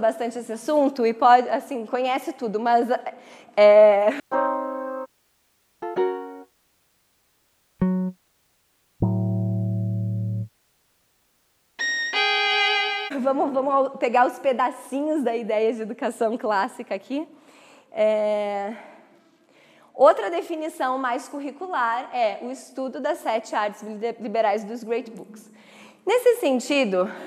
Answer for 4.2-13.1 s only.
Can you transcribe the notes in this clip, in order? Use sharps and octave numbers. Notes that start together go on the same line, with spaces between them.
C4 D#4 C5 C#5
F4 A4
C#4 F#4 A#4
F#3
A2 F#3
A#6
G#4 G5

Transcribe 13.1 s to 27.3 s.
vamos, vamos pegar os pedacinhos da ideia de educação clássica aqui. É, Outra definição mais curricular é o estudo das sete artes liberais dos Great Books. Nesse sentido,